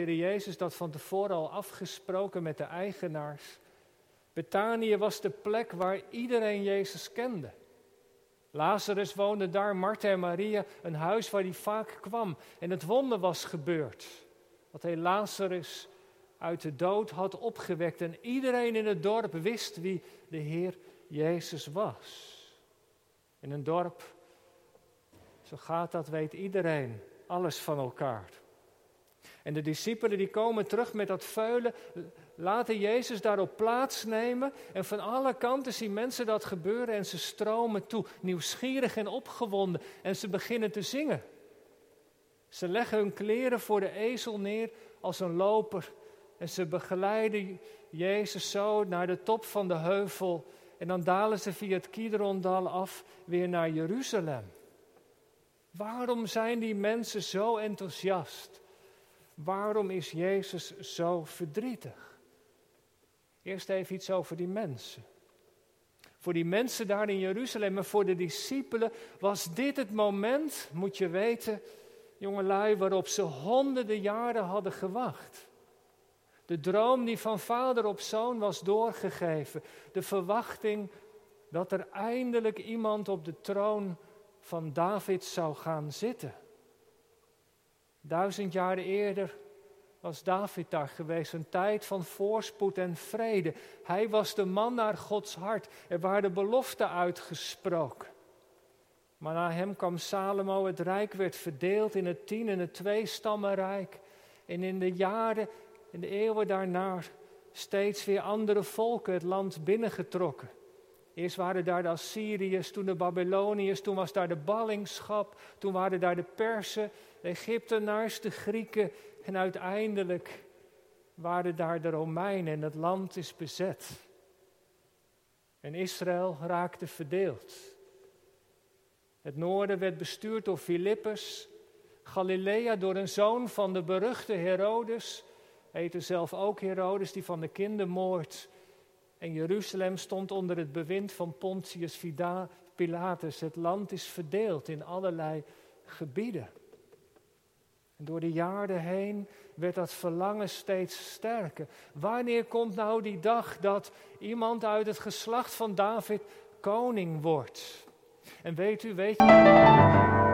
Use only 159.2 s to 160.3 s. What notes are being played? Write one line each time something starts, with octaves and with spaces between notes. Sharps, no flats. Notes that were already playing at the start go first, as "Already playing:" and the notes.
Already playing: A3 D4 G5
E3 E5
E3 D5
E5
D2 A5
G2
G2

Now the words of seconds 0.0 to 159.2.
Heer Jezus dat van tevoren al afgesproken met de eigenaars. Betanië was de plek waar iedereen Jezus kende. Lazarus woonde daar, Martha en Maria, een huis waar hij vaak kwam. En het wonder was gebeurd. Dat hij Lazarus uit de dood had opgewekt. En iedereen in het dorp wist wie de Heer Jezus was. In een dorp zo gaat dat, weet iedereen, alles van elkaar. En de discipelen die komen terug met dat veulen, laten Jezus daarop plaatsnemen. En van alle kanten zien mensen dat gebeuren en ze stromen toe, nieuwsgierig en opgewonden. En ze beginnen te zingen. Ze leggen hun kleren voor de ezel neer als een loper. En ze begeleiden Jezus zo naar de top van de heuvel. En dan dalen ze via het Kidrondal af weer naar Jeruzalem. Waarom zijn die mensen zo enthousiast? Waarom is Jezus zo verdrietig? Eerst even iets over die mensen. Voor die mensen daar in Jeruzalem en voor de discipelen was dit het moment, moet je weten, jongelui, waarop ze honderden jaren hadden gewacht. De droom die van vader op zoon was doorgegeven. De verwachting dat er eindelijk iemand op de troon van David zou gaan zitten. Duizend jaar eerder was David daar geweest, een tijd van voorspoed en vrede. Hij was de man naar Gods hart. Er waren beloften uitgesproken. Maar na hem kwam Salomo, het rijk werd verdeeld in het tien en het twee stammenrijk. En in de jaren, in de eeuwen daarna, steeds weer andere volken het land binnengetrokken. Eerst waren daar de Assyriërs, toen de Babyloniërs, toen was daar de ballingschap, toen waren daar de Persen, de Egyptenaars, de Grieken en uiteindelijk waren daar de Romeinen en het land is bezet. En Israël raakte verdeeld. Het noorden werd bestuurd door Filippus, Galilea door een zoon van de beruchte Herodes, heette zelf ook Herodes, die van de kindermoord en Jeruzalem stond onder het bewind van Pontius Pilatus. Het land is verdeeld in allerlei gebieden. En door de jaren heen werd dat verlangen steeds sterker. Wanneer komt nou die dag dat iemand uit het geslacht van David koning wordt? En weet u, weet